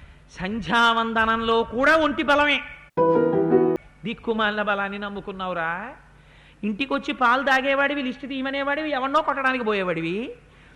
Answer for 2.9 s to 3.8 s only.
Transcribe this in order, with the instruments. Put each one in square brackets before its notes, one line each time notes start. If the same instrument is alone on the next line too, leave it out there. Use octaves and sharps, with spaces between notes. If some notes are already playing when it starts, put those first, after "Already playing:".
[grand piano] E3 [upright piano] B4
[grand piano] B3 [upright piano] A#4
[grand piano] E3 [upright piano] G4
[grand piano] B3 [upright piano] F#4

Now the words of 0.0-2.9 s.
సంధ్యావందనంలో కూడా ఒంటి బలమే.